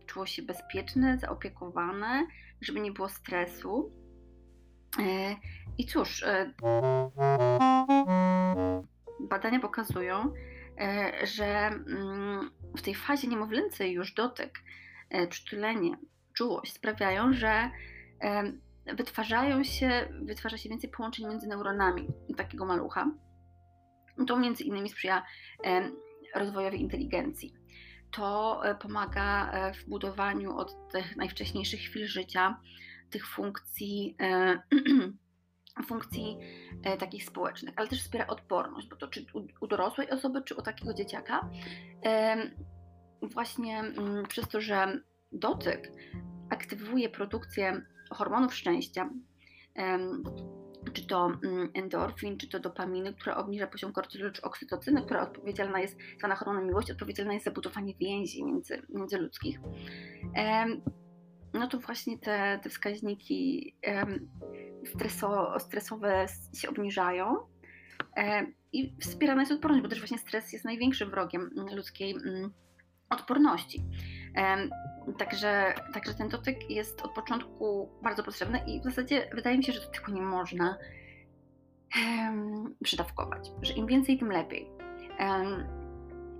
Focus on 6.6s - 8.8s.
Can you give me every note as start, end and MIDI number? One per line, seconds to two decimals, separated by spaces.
6.61 6.79 46
6.81 7.03 48
7.16 7.37 49
7.38 7.56 47
7.59 7.81 60
7.89 8.00 61
8.07 8.55 54
8.55 8.77 42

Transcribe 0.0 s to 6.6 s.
czuło się bezpieczne, zaopiekowane, żeby nie było stresu. E, I cóż,